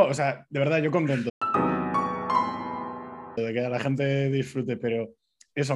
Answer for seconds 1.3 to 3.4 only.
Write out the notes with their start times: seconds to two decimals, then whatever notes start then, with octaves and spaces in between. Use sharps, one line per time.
1.41 E6
1.54 E2 C3 D#3 F#3 D#6
1.94 C#6
2.30 C6
2.35 B5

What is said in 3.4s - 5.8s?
de que la gente disfrute, pero eso